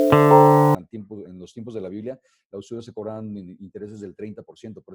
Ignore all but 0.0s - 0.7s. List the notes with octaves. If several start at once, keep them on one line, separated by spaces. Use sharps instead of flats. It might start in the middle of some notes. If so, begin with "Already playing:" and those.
Already playing: D4 A4 C5 E5
D3
A4 C5 G5 A#5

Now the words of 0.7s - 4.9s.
el tiempo, en los tiempos de la Biblia, la usura se cobran intereses del 30%, por